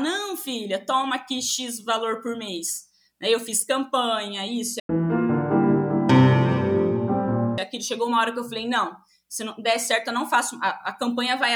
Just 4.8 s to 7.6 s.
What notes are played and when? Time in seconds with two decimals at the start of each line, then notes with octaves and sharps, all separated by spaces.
4.89 E3
5.10 A#3 F4
5.29 D3
5.50 G3 A#3 E4 G4
5.69 D3
5.89 G3 A#3 E4 G4
6.09 G2 C3
6.29 F3 A3
6.49 G2
6.69 F3 A3
6.89 A#2
7.08 G3 C4 G4
7.28 A#2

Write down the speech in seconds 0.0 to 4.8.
não, filha, toma aqui X valor por mês. Eu fiz campanha, isso